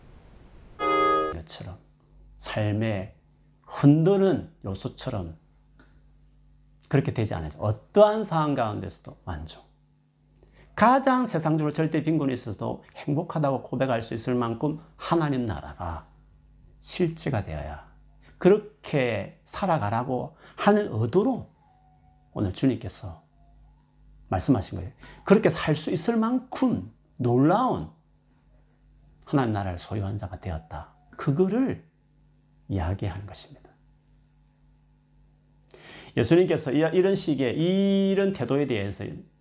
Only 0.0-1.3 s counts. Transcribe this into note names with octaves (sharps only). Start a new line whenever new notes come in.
D#2 G#4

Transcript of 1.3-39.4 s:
것처럼 삶의 흔드는 요소처럼 그렇게 되지 않아요. 어떠한 상황 가운데서도 만족. 가장 세상적으로 절대 빈곤이 있어도 행복하다고 고백할 수 있을 만큼 하나님 나라가 실제가 되어야 그렇게 살아가라고 하는 의도로 오늘 주님께서 말씀하신 거예요. 그렇게 살수 있을 만큼 놀라운 하나님 나라를 소유한 자가 되었다. 그거를 이야기하는 것입니다. 예수님께서 이런 식의 이런 태도에 대해서